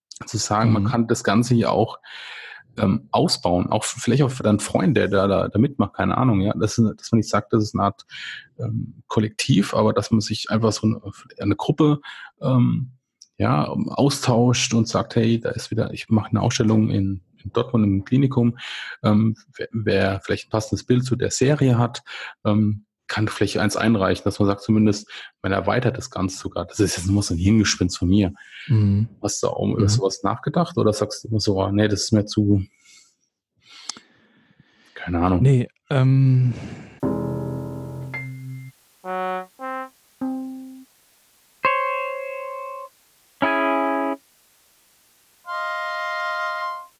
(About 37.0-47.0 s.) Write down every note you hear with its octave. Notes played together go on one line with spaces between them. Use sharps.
F1 C3 E3 G#3
C7
F#3
C4
C4
C5 C#5
C#4 E4 G#4 G#5
D#5 F5 C6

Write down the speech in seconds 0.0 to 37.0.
Zu sagen, mhm. man kann das Ganze hier auch ähm, ausbauen, auch vielleicht auch für deinen Freund, der da, da, da mitmacht, keine Ahnung, ja, das ist, dass man nicht sagt, das ist eine Art ähm, Kollektiv, aber dass man sich einfach so eine, eine Gruppe ähm, ja, austauscht und sagt, hey, da ist wieder, ich mache eine Ausstellung in, in Dortmund im Klinikum, ähm, wer, wer vielleicht ein passendes Bild zu der Serie hat, ähm, kann vielleicht eins einreichen, dass man sagt zumindest, man erweitert das Ganze sogar. Das ist jetzt nur so ein Hirngespinst von mir. Mhm. Hast du auch über mhm. sowas nachgedacht oder sagst du immer so, ah, nee, das ist mir zu, keine Ahnung. Nee, ähm,